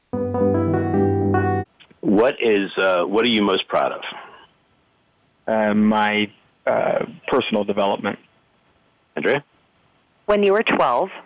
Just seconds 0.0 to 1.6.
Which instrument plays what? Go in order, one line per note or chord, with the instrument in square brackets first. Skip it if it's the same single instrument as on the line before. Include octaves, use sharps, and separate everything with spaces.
[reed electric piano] G2 B3
B3
G2
E4
D#3
F#4
G2 G4
G2
F#4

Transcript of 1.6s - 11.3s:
what is uh, what are you most proud of? Uh, my uh, personal development. Andrea? When you were 12,